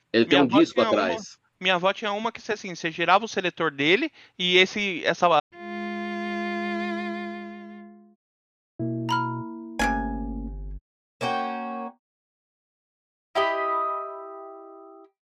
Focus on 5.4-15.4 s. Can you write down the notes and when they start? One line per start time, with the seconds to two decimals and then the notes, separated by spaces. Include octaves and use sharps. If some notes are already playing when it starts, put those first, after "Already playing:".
5.57 G#3 F4
8.79 B2 A#3 E4
9.09 A#5 B5 F6
9.79 G1 C3 A3 A#3 C#4 F4 G#5
11.21 A#3 C#4 F#4 G5
13.35 E4 G4 D#5 B5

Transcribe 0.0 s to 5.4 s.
Ele tem Minha um disco atrás. Minha avó tinha uma que você assim, você girava o seletor dele e esse essa,